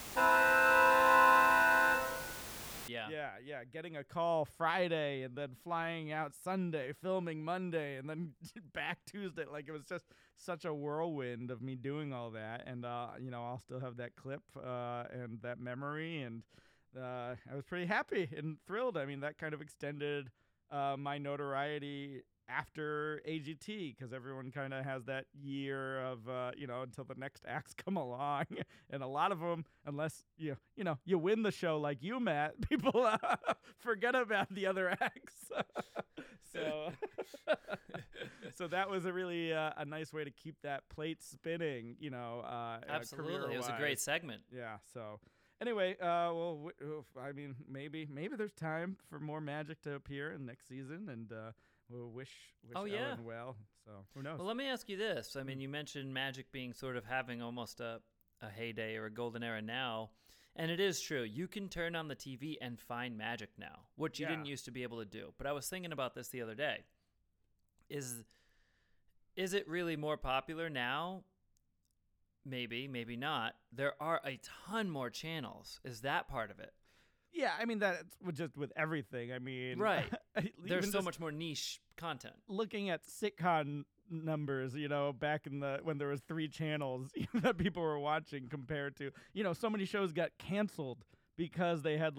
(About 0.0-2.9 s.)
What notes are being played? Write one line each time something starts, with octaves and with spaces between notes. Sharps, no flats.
C4 E4 B4 C5 A5 A#5